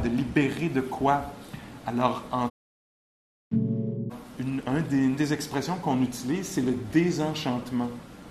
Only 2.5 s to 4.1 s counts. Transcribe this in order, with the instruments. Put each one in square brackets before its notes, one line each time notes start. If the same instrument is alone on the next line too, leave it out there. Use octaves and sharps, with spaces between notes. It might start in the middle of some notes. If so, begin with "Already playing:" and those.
[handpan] A#2 C#3 F#3 [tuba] A3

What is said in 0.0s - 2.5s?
De libérer de quoi? Alors,